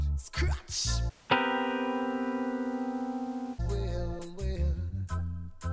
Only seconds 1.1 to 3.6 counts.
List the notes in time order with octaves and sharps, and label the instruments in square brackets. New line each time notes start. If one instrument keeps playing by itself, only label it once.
[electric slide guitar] B3 C4 G4 A#4 B4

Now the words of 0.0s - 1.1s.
Scratch.